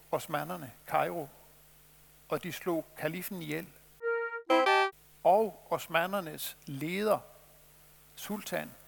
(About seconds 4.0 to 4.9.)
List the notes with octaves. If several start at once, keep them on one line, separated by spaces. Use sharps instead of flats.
A#4
C4 E4
G4 D#5 G#5 A5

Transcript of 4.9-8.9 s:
og osmandernes leder, sultan,